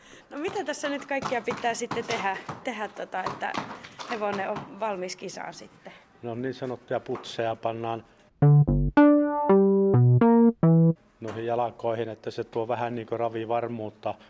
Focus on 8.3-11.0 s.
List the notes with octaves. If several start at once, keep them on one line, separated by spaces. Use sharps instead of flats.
D3
G1
D4
G3
B2
A#3
E3